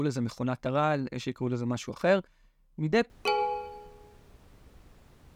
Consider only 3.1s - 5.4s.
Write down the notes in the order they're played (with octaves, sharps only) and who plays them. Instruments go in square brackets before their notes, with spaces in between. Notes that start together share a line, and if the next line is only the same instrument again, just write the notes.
[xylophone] G#4 B4 G#5